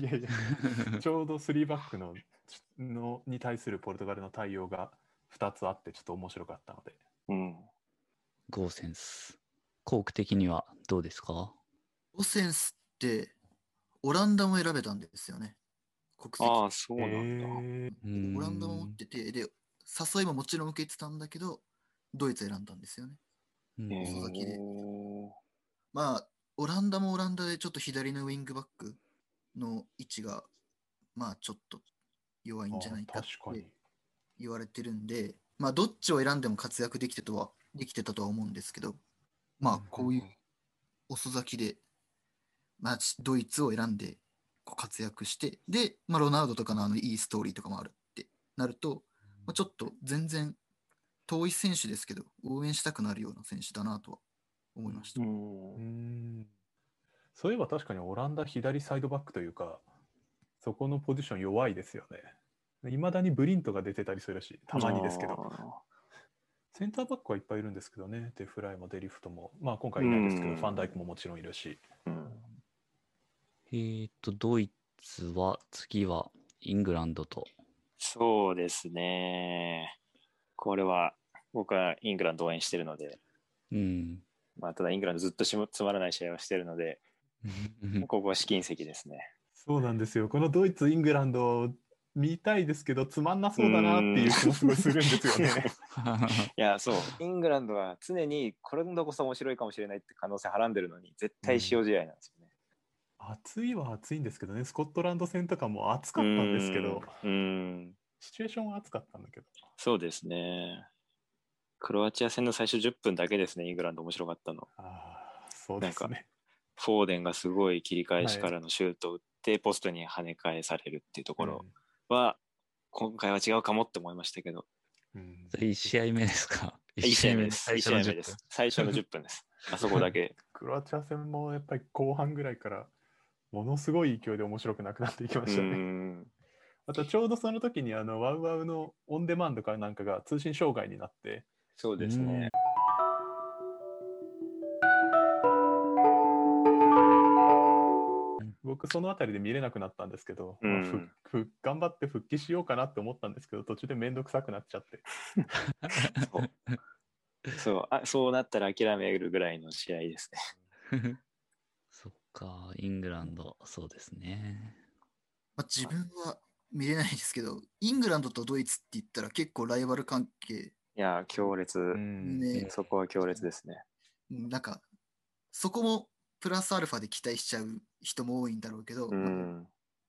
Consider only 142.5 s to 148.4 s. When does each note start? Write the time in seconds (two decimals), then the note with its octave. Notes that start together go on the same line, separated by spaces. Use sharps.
142.54 F#5
142.65 A5
142.77 B5
142.88 D6
142.99 F#4 E5 E6
143.19 F#4
143.40 F#4
143.60 F#4
143.80 D5
144.01 F#4
144.22 E4
144.41 E4
144.62 D5
144.82 E4 F#5 F#6
145.03 E4
145.13 E5 E6
145.23 D5
145.44 D4 B4 B5
145.64 D5
145.84 D4
145.97 F#5
146.04 A4 A5
146.24 D4
146.45 D4
146.65 D4 A4 A5
146.81 D4 A4 A5
146.92 D6
146.96 B4 B5
147.06 D4
147.11 B5
147.24 B4 A5
147.37 F#5
147.47 A4 D5 A5
147.68 D4
147.88 F#4
148.08 F#4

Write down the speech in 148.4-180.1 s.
うん僕そのあたりで見れなくなったんですけど、うんまあふふ頑張って復帰しようかなって思ったんですけど途中でめんどくさくなっちゃってそう。そうあそうなったら諦めるぐらいの試合ですね。そっか、イングランド、そうですね。まあ、自分は見れないですけど、イングランドとドイツって言ったら結構ライバル関係、いや、強烈。うんね、そこは強烈ですね。なんか、そこもプラスアルファで期待しちゃう人も多いんだろうけど、うまあん。